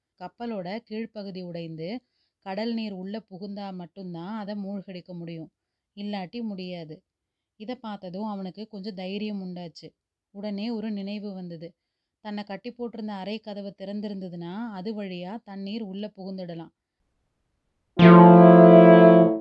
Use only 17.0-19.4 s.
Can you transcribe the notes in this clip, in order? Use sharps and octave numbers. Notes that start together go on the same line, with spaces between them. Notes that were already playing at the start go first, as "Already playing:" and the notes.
F3 F#3 A3 E4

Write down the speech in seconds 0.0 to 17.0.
கப்பலோட கீழ்ப்பகுதி உடைந்து கடல் நீர் உள்ளே புகுந்தா மட்டும்தான் அதை மூழ்கடிக்க முடியும். இல்லாட்டி முடியாது. இதை பார்த்ததும் அவனுக்கு கொஞ்சம் தைரியம் உண்டாச்சு. உடனே ஒரு நினைவு வந்தது. தன்னை கட்டி போட்டிருந்த அறை கதவு திறந்திருந்ததுன்னா அது வழியாக தண்ணீர் உள்ளே புகுந்துடலாம்.